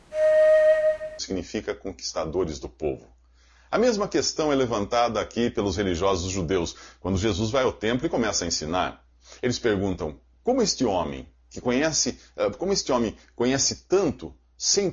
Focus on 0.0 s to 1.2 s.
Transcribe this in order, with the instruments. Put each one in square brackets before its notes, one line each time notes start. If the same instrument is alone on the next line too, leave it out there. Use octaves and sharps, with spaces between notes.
[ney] D#5